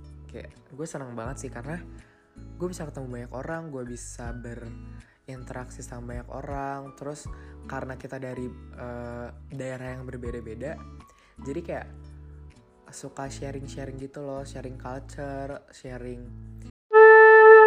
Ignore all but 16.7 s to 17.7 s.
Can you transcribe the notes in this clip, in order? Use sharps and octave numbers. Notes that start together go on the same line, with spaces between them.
A4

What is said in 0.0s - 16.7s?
Kayak gue senang banget sih karena gue bisa ketemu banyak orang gue bisa berinteraksi sama banyak orang. Terus karena kita dari uh, daerah yang berbeda-beda jadi kayak suka sharing-sharing gitu loh. Sharing culture sharing